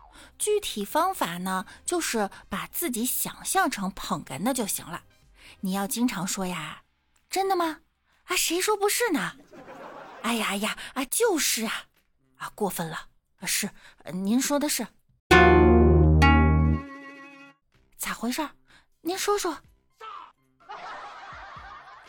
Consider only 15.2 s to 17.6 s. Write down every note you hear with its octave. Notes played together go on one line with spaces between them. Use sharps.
D#2 F3 F4 F#4
C#4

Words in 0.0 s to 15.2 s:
具体方法呢，就是把自己想象成捧哏的就行了。你要经常说呀，真的吗？啊，谁说不是呢？哎呀呀啊，就是啊，啊，过分了。是，您说的是，